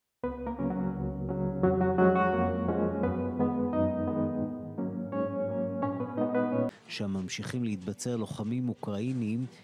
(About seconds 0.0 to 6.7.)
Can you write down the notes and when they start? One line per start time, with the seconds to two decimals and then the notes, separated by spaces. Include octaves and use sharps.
0.23 C#2 B3 B4
0.47 A#3 A#4
0.59 C#3 F#3 C#4
0.70 F#3 F#4
0.93 C#2
1.29 C#3 F#3 C#4
1.63 F2 F#3 F#4
1.80 F#3 F#4
1.98 F3 F#3 G#3 C#4 F#4
2.15 F#3 F#4
2.33 F2 A#3 A#4
2.68 F3 G#3 C#4
3.03 F#2 B3 B4
3.38 D#3 G#3 B3
3.73 F#2 D#4 D#5
4.07 D#3 G#3 B3
4.42 G#2
4.78 F#3 A#3 C#4
5.12 G#2 C#4 C#5
5.48 F#3 A#3 C#4
5.82 A#2 C#4 C#5
6.00 B3 B4
6.17 G#3 B3 D#4 D#5
6.35 B3 B4
6.52 A#2 C#4 C#5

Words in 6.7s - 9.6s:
שם ממשיכים להתבצר לוחמים אוקראינים